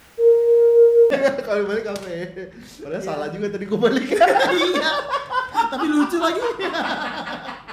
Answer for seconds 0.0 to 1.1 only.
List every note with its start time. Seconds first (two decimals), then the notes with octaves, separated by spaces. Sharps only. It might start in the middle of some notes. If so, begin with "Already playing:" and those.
0.18 A#4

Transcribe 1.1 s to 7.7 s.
Kalau balik apa ya? Padahal salah juga tadi gue balik. iya tapi lucu lagi